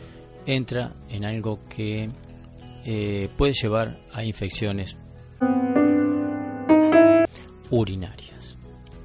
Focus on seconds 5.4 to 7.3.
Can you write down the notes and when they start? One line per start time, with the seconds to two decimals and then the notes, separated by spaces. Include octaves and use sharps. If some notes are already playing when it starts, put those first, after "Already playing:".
Already playing: B3 C4
5.76 D4
6.69 D#4
6.92 E4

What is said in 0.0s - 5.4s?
entra en algo que eh, puede llevar a infecciones